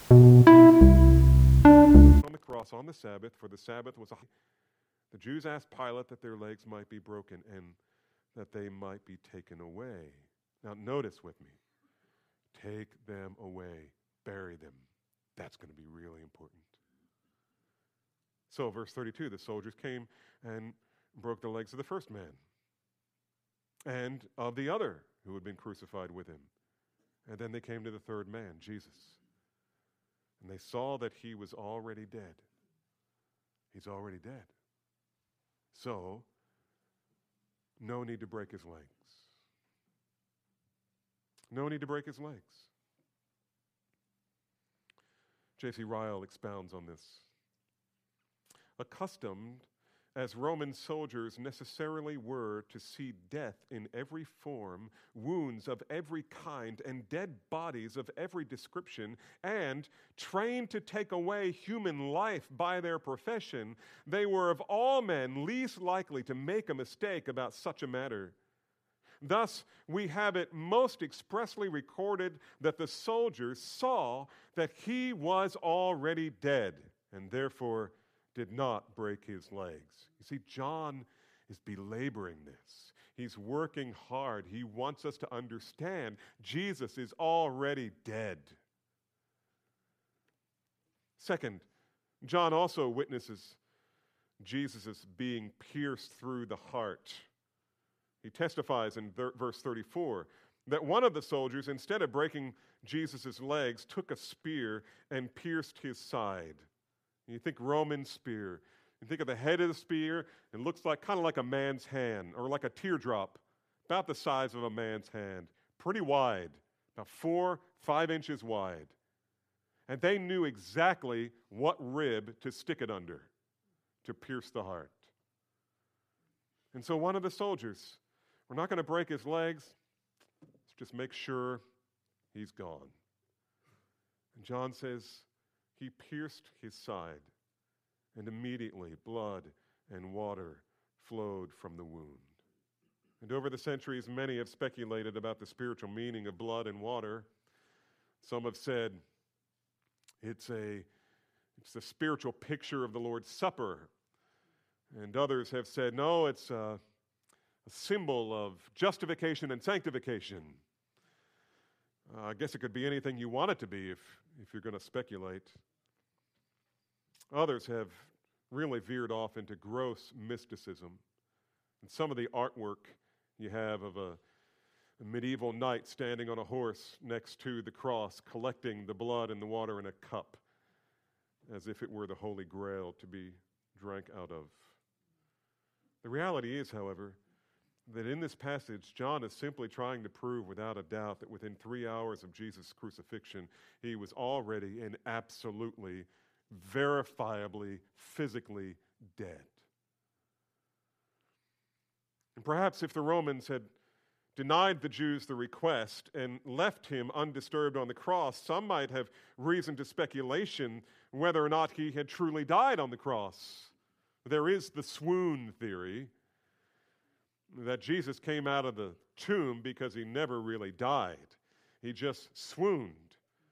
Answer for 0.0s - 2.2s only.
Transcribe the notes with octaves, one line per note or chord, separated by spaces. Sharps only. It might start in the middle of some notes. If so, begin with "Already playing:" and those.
B2
E4
C2
D4
C#2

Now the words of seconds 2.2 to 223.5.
on the cross on the Sabbath, for the Sabbath was a the Jews asked Pilate that their legs might be broken and that they might be taken away. Now notice with me. Take them away, bury them. That's going to be really important. So, verse 32 the soldiers came and broke the legs of the first man and of the other who had been crucified with him. And then they came to the third man, Jesus. And they saw that he was already dead. He's already dead. So, no need to break his legs. No need to break his legs. J.C. Ryle expounds on this accustomed as Roman soldiers necessarily were to see death in every form, wounds of every kind, and dead bodies of every description, and trained to take away human life by their profession, they were of all men least likely to make a mistake about such a matter. Thus, we have it most expressly recorded that the soldiers saw that he was already dead, and therefore did not break his legs. You see, John is belaboring this. He's working hard. He wants us to understand Jesus is already dead. Second, John also witnesses Jesus' being pierced through the heart. He testifies in verse 34 that one of the soldiers, instead of breaking Jesus' legs, took a spear and pierced his side. You think Roman spear. You think of the head of the spear, it looks like kind of like a man's hand or like a teardrop, about the size of a man's hand, pretty wide, about four, five inches wide. And they knew exactly what rib to stick it under to pierce the heart. And so one of the soldiers We're not going to break his legs. Let's just make sure he's gone. And John says, He pierced his side, and immediately blood and water flowed from the wound. And over the centuries, many have speculated about the spiritual meaning of blood and water. Some have said it's a, it's a spiritual picture of the Lord's Supper. And others have said, no, it's a, a symbol of justification and sanctification. Uh, I guess it could be anything you want it to be if, if you're going to speculate. Others have really veered off into gross mysticism. And some of the artwork you have of a, medieval knight standing on a horse next to the cross, collecting the blood and the water in a cup, as if it were the Holy Grail to be drank out of. The reality is, however, that in this passage, John is simply trying to prove without a doubt that within three hours of Jesus' crucifixion, he was already and absolutely, verifiably, physically dead. And perhaps if the Romans had denied the Jews the request and left him undisturbed on the cross, some might have reason to speculation whether or not he had truly died on the cross. There is the swoon theory that Jesus came out of the tomb because he never really died. He just swooned.